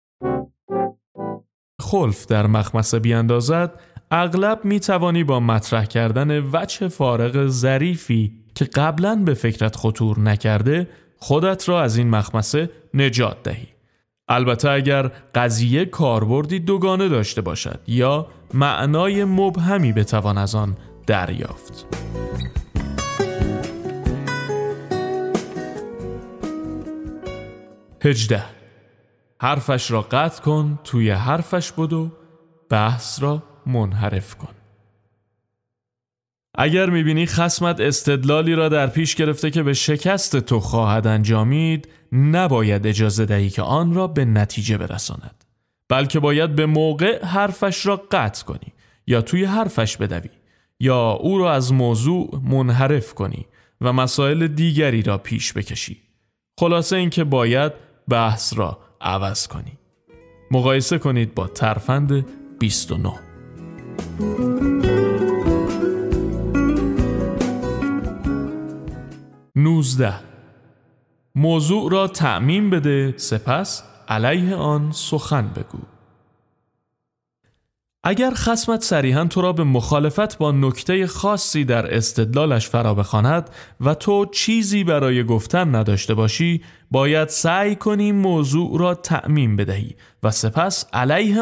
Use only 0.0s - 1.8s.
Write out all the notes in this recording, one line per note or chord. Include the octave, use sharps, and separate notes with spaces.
D2 C3 G3 C4 F#4
A2 F#3 C4 G4
A2 E3 G3 B3 B4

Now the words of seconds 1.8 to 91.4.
خلف در مخمسه بیاندازد اغلب می توانی با مطرح کردن وجه فارغ ظریفی که قبلا به فکرت خطور نکرده خودت را از این مخمسه نجات دهی. البته اگر قضیه کاربردی دوگانه داشته باشد یا معنای مبهمی بتوان از آن دریافت. هجده حرفش را قطع کن توی حرفش بدو بحث را منحرف کن. اگر می‌بینی خسمت استدلالی را در پیش گرفته که به شکست تو خواهد انجامید نباید اجازه دهی که آن را به نتیجه برساند. بلکه باید به موقع حرفش را قطع کنی یا توی حرفش بدوی یا او را از موضوع منحرف کنی و مسائل دیگری را پیش بکشی. خلاصه اینکه باید بحث را عوض کنی. مقایسه کنید با ترفند 29 19 موضوع را تعمین بده سپس علیه آن سخن بگو. اگر خسمت صریحا تو را به مخالفت با نکته خاصی در استدلالش فرا بخواند و تو چیزی برای گفتن نداشته باشی باید سعی کنی موضوع را تعمین بدهی و سپس علیه